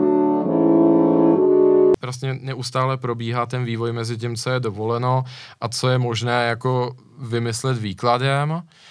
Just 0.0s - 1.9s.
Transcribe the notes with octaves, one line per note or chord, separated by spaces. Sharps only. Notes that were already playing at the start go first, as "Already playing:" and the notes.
Already playing: D3 F#3 A3 D4 F#4
G#2 E3 A3 C#4 E4
D3 G#3 D4 F#4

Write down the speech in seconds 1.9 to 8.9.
vlastně neustále probíhá ten vývoj mezi tím, co je dovoleno a co je možné jako vymyslet výkladem